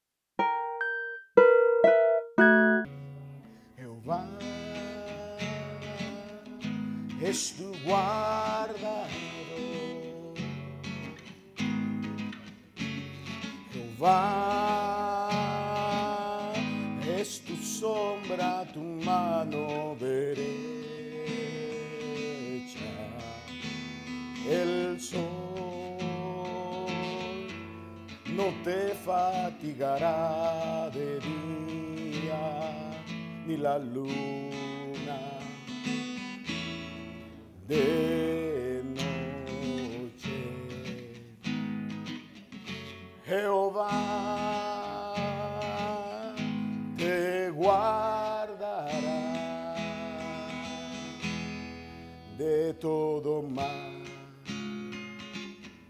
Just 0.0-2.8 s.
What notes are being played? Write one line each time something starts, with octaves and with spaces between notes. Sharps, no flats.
A#4 G5
G6
A#4 B4
B4 E5
A3 F#4 F#6 G#6